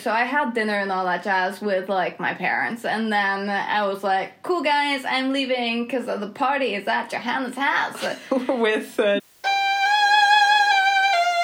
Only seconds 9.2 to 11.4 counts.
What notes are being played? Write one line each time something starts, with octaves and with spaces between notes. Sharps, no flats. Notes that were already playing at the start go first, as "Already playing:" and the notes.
G5
G#5
G5
F5